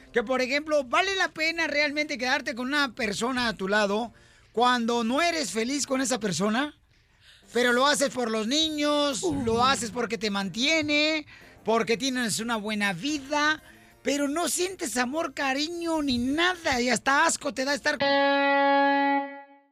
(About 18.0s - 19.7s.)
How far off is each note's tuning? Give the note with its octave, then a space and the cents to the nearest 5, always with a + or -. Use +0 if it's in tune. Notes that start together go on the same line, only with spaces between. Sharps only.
C#4 +15